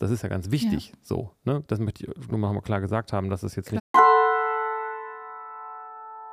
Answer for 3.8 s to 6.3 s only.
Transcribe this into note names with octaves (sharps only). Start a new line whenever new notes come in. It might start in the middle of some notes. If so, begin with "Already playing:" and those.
A4 F#5 B5 C6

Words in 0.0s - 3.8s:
Das ist ja ganz wichtig. Ja. So, ne? Das möchte ich nur mal klar gesagt haben, dass es jetzt klar.